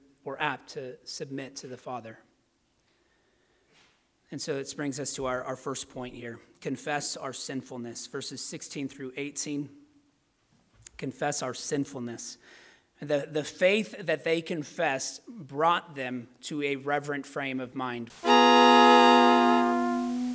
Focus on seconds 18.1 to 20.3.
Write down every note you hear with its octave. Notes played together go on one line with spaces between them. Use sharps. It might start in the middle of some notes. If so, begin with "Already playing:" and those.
B3 F4 G#4 B4 A#5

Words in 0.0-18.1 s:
we're apt to submit to the Father. And so this brings us to our, our first point here confess our sinfulness, verses 16 through 18. Confess our sinfulness. The, the faith that they confessed brought them to a reverent frame of mind.